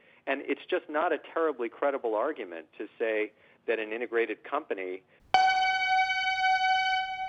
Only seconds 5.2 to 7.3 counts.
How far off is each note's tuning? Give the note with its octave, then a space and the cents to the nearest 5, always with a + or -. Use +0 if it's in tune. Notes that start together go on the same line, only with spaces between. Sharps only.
F#5 +35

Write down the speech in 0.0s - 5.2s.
And it's just not a terribly credible argument to say that an integrated company